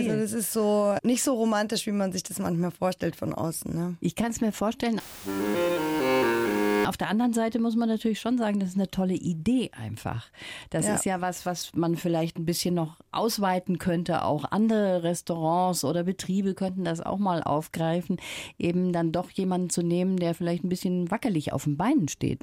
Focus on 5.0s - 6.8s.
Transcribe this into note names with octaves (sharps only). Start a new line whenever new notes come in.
G2
G#2
F3
F3
D#3
C3
A#2
G#2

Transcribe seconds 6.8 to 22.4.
Auf der anderen Seite muss man natürlich schon sagen, das ist eine tolle Idee einfach. Das ja. ist ja was, was man vielleicht ein bisschen noch ausweiten könnte. Auch andere Restaurants oder Betriebe könnten das auch mal aufgreifen, eben dann doch jemanden zu nehmen, der vielleicht ein bisschen wackelig auf den Beinen steht.